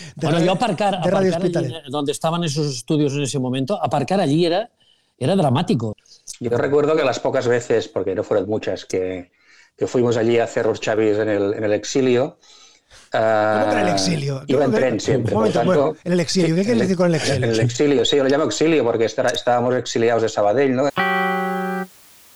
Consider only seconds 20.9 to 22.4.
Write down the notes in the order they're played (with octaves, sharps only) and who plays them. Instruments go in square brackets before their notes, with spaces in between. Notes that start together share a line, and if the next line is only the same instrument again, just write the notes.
[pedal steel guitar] F#3 G4